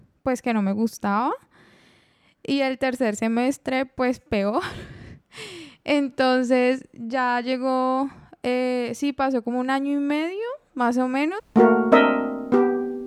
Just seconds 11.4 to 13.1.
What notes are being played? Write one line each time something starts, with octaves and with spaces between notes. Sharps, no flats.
A3 A#3 F#4 A#4
C4 D4 A#4 D#5 E5
B3 G4